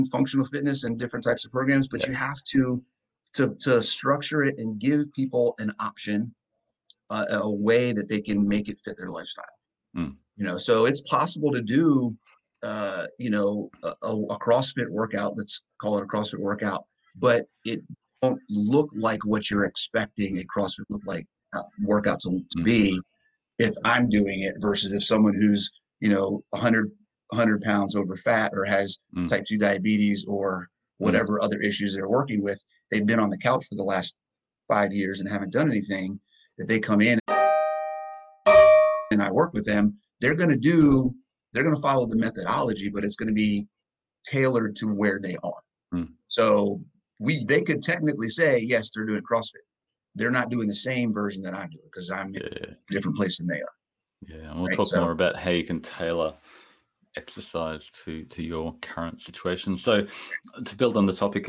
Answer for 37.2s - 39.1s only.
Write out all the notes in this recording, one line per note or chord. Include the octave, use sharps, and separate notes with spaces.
D#5 G5
D#5 C#6 D6